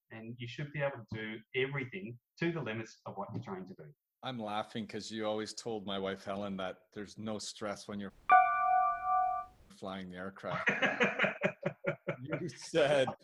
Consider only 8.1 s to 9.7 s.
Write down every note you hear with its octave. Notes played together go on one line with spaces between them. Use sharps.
F5 F#5 D6